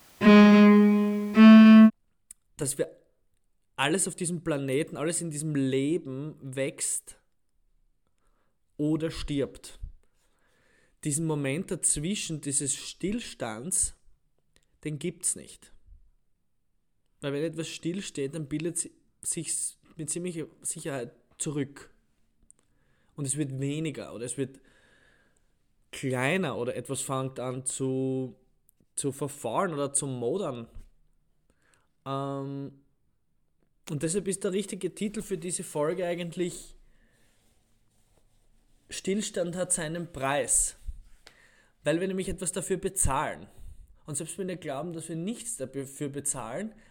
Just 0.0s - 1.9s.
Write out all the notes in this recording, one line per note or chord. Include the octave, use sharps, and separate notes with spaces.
G#3
A3